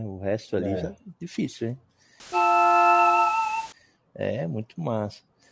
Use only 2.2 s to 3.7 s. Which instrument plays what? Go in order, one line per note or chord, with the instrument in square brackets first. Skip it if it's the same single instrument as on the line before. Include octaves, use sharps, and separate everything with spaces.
[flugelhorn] F4 [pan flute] A5 [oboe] E6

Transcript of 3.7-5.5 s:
É muito massa.